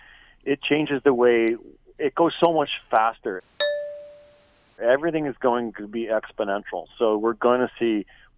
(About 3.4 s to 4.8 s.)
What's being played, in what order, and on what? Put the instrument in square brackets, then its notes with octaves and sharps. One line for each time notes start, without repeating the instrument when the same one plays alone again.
[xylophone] D5